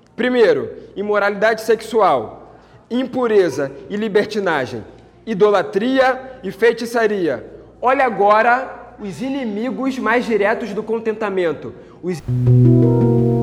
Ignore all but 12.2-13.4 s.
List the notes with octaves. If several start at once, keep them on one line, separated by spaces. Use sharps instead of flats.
B2
B2
E4
A#4
A#3
A#3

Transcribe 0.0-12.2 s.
Primeiro, imoralidade sexual, impureza e libertinagem, idolatria e feitiçaria. Olha agora os inimigos mais diretos do contentamento. Os